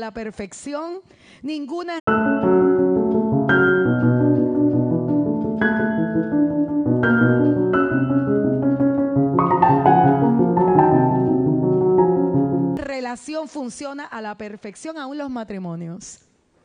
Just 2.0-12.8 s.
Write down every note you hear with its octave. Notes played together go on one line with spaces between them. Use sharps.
A3 E6 F#6
C#4
F#3
C#4
F#3
A3
A3
C#3
F#3 F6 G6
F#3
B2
B2
D4
B2
D4
B2
E3
D4
A3
A3
A3 F#6 G#6
A3
E3
E3
D4
D4
D4
B2
A#3 F6 G6
B2
D4
F#3
C#4 E6 F#6
C3
C#4
G#3
C3
C#4
C#4
C#4
C#3
F3
C#6 D#6
F3 A#5
G5 A5
C#3
F3 F#5 G#5
C#3
A#3
F3
F#3 A5
G#5
D#3 G5 A5
C3
F#3
C3
D#3
F#3
F#3
F3 G#5 A#5
C#4
C#3
F3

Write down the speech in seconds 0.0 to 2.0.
la perfección, ninguna